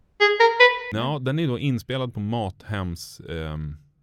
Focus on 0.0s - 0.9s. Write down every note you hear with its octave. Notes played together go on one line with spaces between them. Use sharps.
G#4
A#4
B4